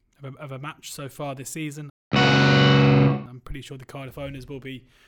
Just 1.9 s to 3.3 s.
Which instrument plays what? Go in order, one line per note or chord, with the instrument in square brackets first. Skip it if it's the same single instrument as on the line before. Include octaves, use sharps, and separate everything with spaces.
[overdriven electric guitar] C#2 F#4